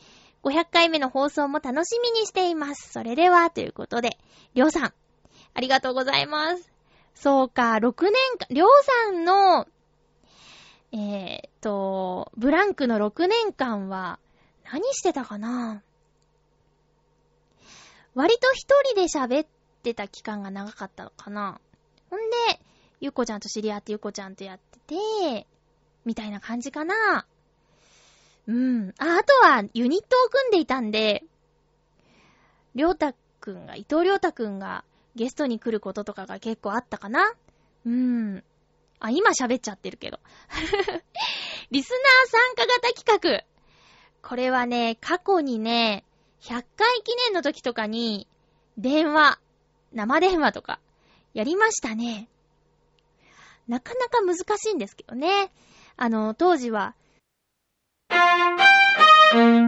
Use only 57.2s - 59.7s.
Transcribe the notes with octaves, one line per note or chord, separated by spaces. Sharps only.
F4
G5
D#5
A#3